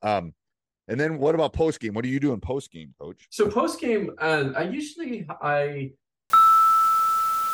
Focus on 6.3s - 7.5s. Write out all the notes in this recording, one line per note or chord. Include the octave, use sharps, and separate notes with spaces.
E6